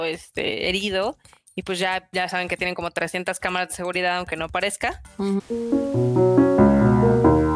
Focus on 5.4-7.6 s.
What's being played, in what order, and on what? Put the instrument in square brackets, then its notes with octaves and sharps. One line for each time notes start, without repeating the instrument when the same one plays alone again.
[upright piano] A#3
C#4
B2
F#3
C#4
C#2
B2
A#3
D#2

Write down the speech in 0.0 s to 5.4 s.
este, herido. Y pues ya, ya saben que tienen como 300 cámaras de seguridad, aunque no parezca.